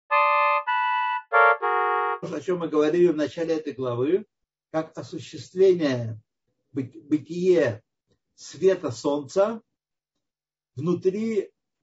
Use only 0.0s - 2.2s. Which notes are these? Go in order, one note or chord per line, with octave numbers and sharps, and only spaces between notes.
D5 A5 C6 D#6
A5 B5 F#6
A4 A#4 C#5 D5 F5
F#4 G#4 A#4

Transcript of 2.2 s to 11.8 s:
о чем мы говорили в начале этой главы, как осуществление бытие света Солнца внутри